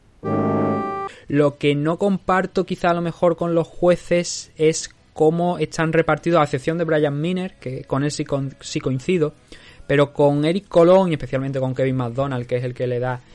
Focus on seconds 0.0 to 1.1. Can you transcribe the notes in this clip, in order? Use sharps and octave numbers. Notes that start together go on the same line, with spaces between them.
G#2 D#3 F#3 A3 C#4 G4